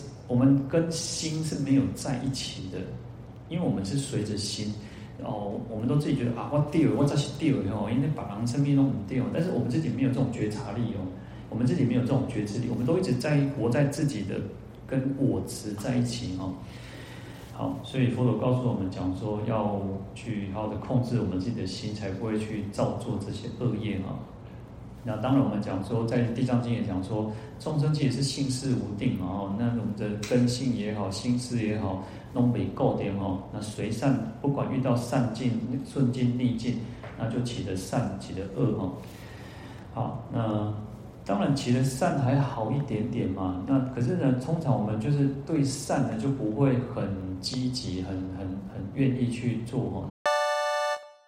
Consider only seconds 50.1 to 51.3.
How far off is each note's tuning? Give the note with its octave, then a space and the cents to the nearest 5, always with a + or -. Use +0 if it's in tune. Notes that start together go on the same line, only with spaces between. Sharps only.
D5 +10 F#5 -5 A5 +0